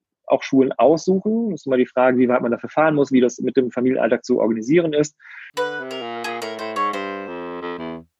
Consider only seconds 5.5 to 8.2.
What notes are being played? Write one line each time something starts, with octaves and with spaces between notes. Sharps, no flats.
D3 B4
C3
A#4
A#2
A#2 G#4
A2 A#4
A2 C5
G#2 C#5
G2 C5
F2
F2
E2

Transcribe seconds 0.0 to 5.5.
auch Schulen aussuchen. Das ist immer die Frage, wie weit man dafür fahren muss, wie das mit dem Familienalltag zu organisieren ist.